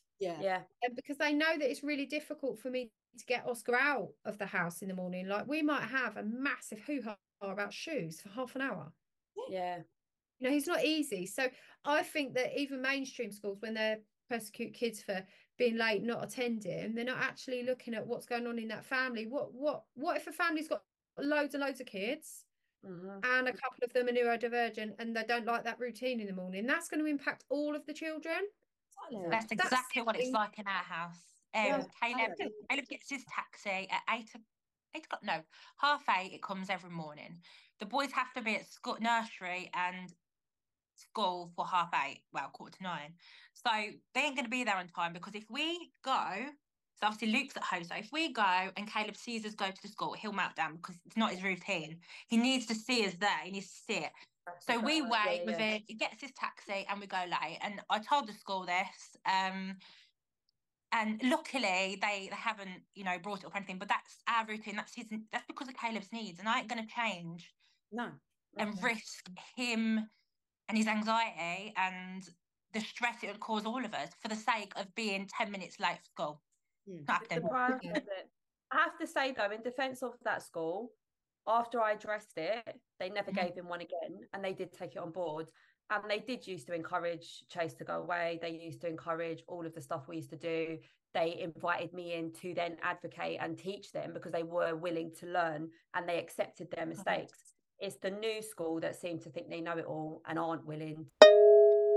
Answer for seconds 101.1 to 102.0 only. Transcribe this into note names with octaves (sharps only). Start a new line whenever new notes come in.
G#4 D#5 E5